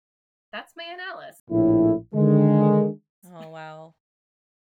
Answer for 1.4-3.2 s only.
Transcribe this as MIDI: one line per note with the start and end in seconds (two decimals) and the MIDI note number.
1.50 1.93 34
1.50 1.93 45
1.50 1.93 64
2.15 2.88 50
2.15 2.88 51
2.15 2.88 56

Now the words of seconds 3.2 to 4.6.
Oh wow,